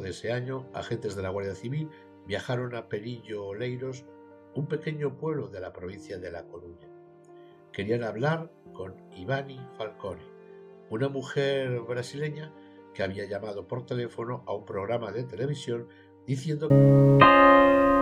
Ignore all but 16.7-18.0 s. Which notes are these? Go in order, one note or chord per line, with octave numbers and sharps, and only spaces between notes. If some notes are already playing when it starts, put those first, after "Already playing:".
Already playing: C#3 G#3 D#4
C#4 F4 C5 D#5